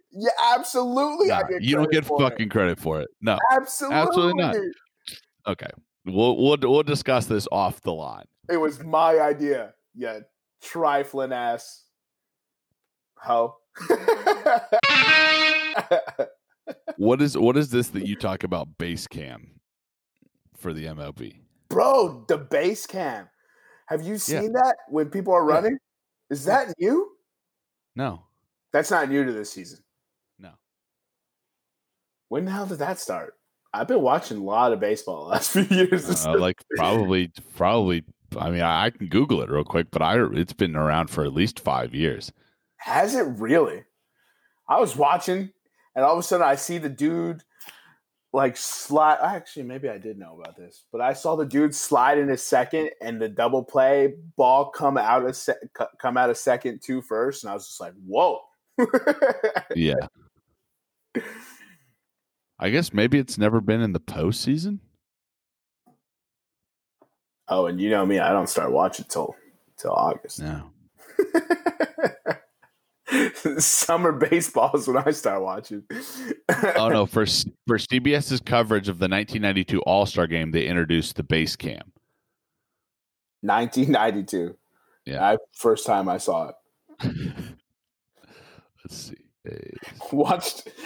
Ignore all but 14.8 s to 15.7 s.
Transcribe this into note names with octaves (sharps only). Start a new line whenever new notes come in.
C#5
D4
C4
A4
D#4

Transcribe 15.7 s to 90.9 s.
what is what is this that you talk about base cam for the MLB? Bro, the base cam. Have you seen yeah. that when people are running? Yeah. Is that new? No. That's not new to this season. No. When the hell did that start? I've been watching a lot of baseball the last few years. Uh, like probably probably I mean, I, I, can Google it real quick, but I it's been around for at least five years. Has it really? I was watching, and all of a sudden, I see the dude like slide. Actually, maybe I did know about this, but I saw the dude slide in a second, and the double play ball come out a se- come out a second two first, and I was just like, "Whoa!" yeah. I guess maybe it's never been in the postseason. Oh, and you know me, I don't start watching till till August. No. Summer baseball is when I start watching. oh no! For for CBS's coverage of the 1992 All Star Game, they introduced the base cam. 1992. Yeah. I, first time I saw it. Let's see. A's. watched